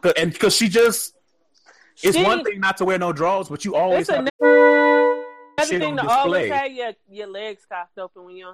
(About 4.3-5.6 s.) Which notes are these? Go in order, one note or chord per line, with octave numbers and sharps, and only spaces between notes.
D4 B4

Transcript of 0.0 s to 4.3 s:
'Cause- And because she just, it's She- one thing not to wear no drawers, but you always It's have the